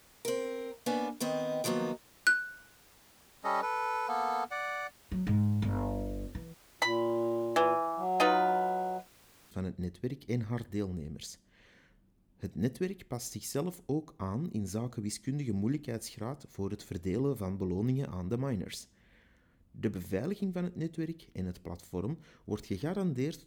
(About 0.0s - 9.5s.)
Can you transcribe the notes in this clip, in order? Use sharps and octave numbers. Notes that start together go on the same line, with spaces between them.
C4 A#4
A#3 B3 C#4 D4 B4
D#3 B3 C4 D#5
D#3 F3 F#3 A#3 B3
F#6
G3 C#4 A4 D#5
A4 B4
A#3 B3 A4
D5 F#5
F#3
G#2
G1
E3
A#2 B5
E3
F#3
D#4 F4 B4